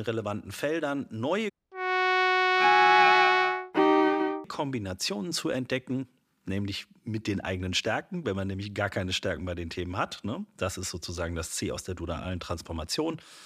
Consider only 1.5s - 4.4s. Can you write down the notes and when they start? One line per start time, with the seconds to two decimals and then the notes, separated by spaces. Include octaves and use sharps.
1.74 F#4
2.60 E5 G#5
3.75 D#4 G4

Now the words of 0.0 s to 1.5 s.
relevanten Feldern neue